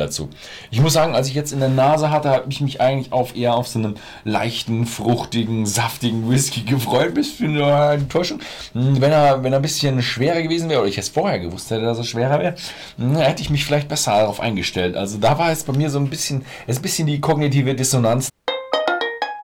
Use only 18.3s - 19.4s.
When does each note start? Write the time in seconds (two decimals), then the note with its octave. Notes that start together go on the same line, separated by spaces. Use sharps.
18.48 C5
18.73 D#5
18.87 F4
19.01 A#4
19.22 G#5